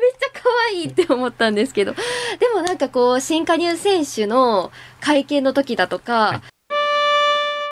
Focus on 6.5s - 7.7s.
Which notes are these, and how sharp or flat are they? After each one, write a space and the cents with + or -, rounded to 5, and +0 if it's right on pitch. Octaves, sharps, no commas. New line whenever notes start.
D5 -5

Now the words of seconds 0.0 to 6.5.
可愛いって思ったんですけどでもなんかこう新加入選手の会見の時だとか、はい。